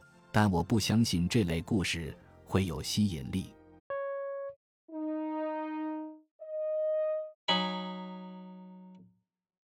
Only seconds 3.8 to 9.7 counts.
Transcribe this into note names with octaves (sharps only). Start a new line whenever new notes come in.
C#5
D#4
D#5
F#3 D#4 G#5 B5